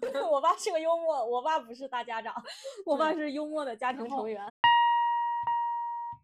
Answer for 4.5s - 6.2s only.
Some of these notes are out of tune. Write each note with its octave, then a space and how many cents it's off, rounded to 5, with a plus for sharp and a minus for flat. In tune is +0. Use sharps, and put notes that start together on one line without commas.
A#5 +25
A#5 +20